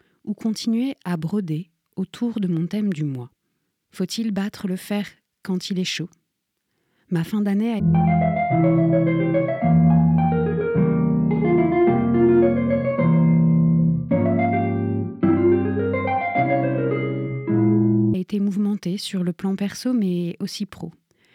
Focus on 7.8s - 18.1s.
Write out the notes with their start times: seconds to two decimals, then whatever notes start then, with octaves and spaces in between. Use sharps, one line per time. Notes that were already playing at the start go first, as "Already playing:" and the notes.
Already playing: F2 E3 G#3
7.95 G5
8.07 F5
8.22 E5
8.36 F5
8.50 C#2 C3 E3 E4 E5
8.64 C#5
8.78 E5
8.93 C#5
9.07 C5
9.20 G4
9.34 C#5
9.48 E5
9.62 F2 E3 A#3 F5
9.90 G#5
10.18 G5
10.32 A#4
10.46 G#4
10.61 A#4
10.74 E2 C#3 E3 G3 A#3
11.31 G#4
11.45 F4
11.58 E4
11.72 F4
11.87 F2 C3 G3 A#3 G4
12.14 F4
12.29 F4
12.42 C#5
12.56 C5
12.70 C#5
12.85 C#5
12.98 E2 C3 E3 G3 A#3 C5
14.11 G#2 F3 A#3 C#4 C#5
14.26 E5
14.39 F5
14.53 G4
15.23 G2 G3 C4 E4
15.37 F4
15.52 G4
15.65 G#4
15.79 A#4
15.93 C5
16.07 G5
16.21 F5
16.35 C2 C3 G3 C#4 E4 F5
16.50 C#5
16.63 C5
16.78 A#4
16.91 G#4
17.47 A#2 G#3 E4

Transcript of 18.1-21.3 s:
été mouvementée sur le plan perso mais aussi pro